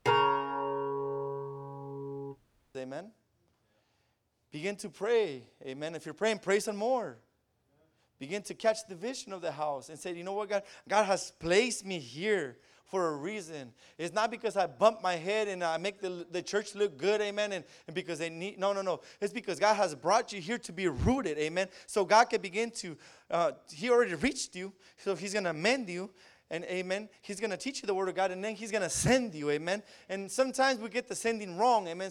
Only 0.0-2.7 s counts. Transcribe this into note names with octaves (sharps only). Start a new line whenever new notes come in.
C#3 A#4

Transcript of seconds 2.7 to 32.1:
Amen. Begin to pray. Amen. If you're praying, pray some more. Begin to catch the vision of the house and say, you know what, God? God has placed me here for a reason. It's not because I bump my head and I make the, the church look good, amen, and, and because they need, no, no, no. It's because God has brought you here to be rooted, amen. So God can begin to, uh, He already reached you, so He's going to mend you and amen. He's going to teach you the word of God and then he's going to send you, amen. And sometimes we get the sending wrong, amen.